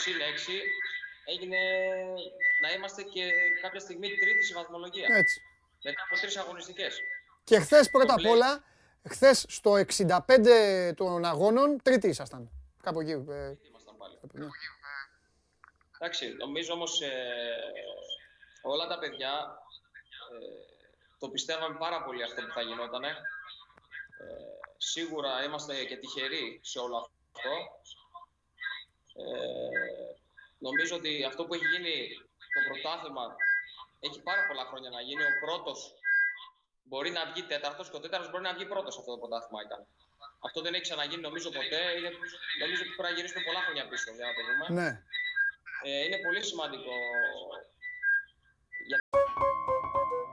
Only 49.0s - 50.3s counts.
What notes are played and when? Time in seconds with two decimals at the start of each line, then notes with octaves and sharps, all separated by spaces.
49.14 C#5 C#6
49.37 C#6
49.41 C#5 C6
49.68 C5 C6
49.84 C#6
49.94 C#5 C6
50.11 B4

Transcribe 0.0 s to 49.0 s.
συν 6 έγινε να είμαστε και κάποια στιγμή τρίτη στη βαθμολογία. Έτσι. Μετά από τρεις αγωνιστικές. Και χθες πρώτα απ' Το όλα, χθες στο 65 των αγώνων, τρίτη ήσασταν. Κάπου εκεί. ε, Ήμασταν πάλι. ναι. Εντάξει, νομίζω όμως όλα τα παιδιά ε, το πιστεύαμε πάρα πολύ αυτό που θα γινότανε. Ε, σίγουρα είμαστε και τυχεροί σε όλο αυτό. Ε, νομίζω ότι αυτό που έχει γίνει το πρωτάθλημα έχει πάρα πολλά χρόνια να γίνει. Ο πρώτος μπορεί να βγει τέταρτος και ο τέταρτος μπορεί να βγει πρώτος αυτό το πρωτάθλημα ήταν. Αυτό δεν έχει ξαναγίνει νομίζω ποτέ. Είναι, νομίζω ότι πρέπει να γυρίσουμε πολλά χρόνια πίσω για να το δούμε. Ναι. Ε, είναι πολύ σημαντικό για